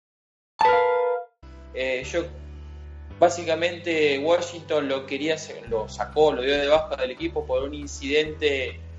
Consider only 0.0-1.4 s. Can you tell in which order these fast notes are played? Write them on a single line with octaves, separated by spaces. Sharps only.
A5 B4 A#4 F5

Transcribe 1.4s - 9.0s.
yo básicamente Washington lo quería, lo sacó, lo dio de baja del equipo por un incidente